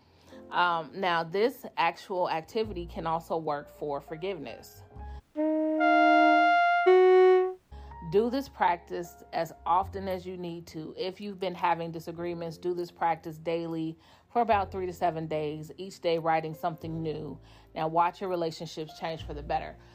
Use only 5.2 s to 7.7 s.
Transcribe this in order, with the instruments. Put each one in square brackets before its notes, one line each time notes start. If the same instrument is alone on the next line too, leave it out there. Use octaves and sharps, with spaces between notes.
[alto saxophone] D#4
[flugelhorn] F5
[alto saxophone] F#4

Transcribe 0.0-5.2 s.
um, now, this actual activity can also work for forgiveness.